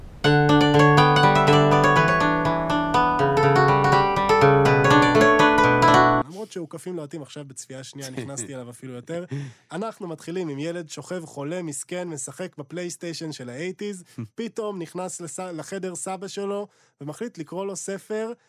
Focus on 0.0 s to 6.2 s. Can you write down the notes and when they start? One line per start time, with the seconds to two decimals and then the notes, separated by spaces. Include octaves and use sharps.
0.24 D3 F#5
0.49 D4
0.61 D5
0.74 D3
0.79 C#5
0.97 B3 G5
1.16 F#5
1.23 G3
1.35 E5
1.47 D3 E5
1.53 D5
1.71 B3 D5
1.84 C#5
1.96 E3 B4
2.08 C#5
2.20 D4
2.45 E3
2.70 D4
2.94 B3
3.19 C#3
3.37 A4
3.43 C#3
3.56 F#4
3.68 G3
3.84 F#4
3.92 G3 G4
4.16 G3
4.29 A4
4.41 C#3
4.65 B2 B4
4.84 C#5
4.90 D4
5.02 D5
5.15 A3
5.21 C#5
5.39 D4 B4
5.58 B4
5.63 B2
5.82 E4
5.88 D4
5.94 F#4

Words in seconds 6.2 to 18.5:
למרות שאוכפים לוהטים עכשיו בצפייה שנייה, נכנסתי אליו אפילו יותר. אנחנו מתחילים עם ילד שוכב חולה, מסכן, משחק בפלייסטיישן של האייטיז, פתאום נכנס לס... לחדר סבא שלו, ומחליט לקרוא לו ספר